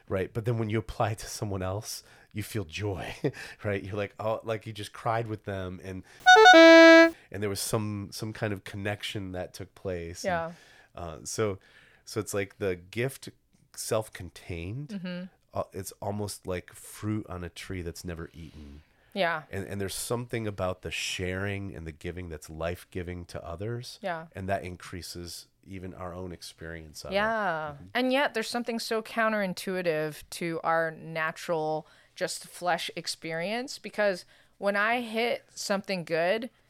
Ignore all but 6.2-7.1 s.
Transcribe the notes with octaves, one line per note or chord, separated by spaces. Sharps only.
F#5
A4
F#5
E4